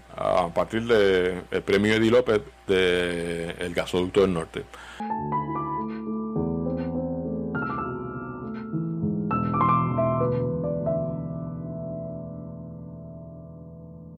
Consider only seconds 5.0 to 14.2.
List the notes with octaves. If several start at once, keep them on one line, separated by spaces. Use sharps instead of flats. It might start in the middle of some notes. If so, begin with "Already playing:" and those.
Already playing: A3 G#5
A5
D2
B5
E4
D6
A3
A3
E2
C4
C4
A3
C2 F6
E6
D6
E6
B2
B2
A3
E3
G#2
E1 E6
D6
E1 C6
D6
E1
E5
D2 B4
E1
D5
D2
E5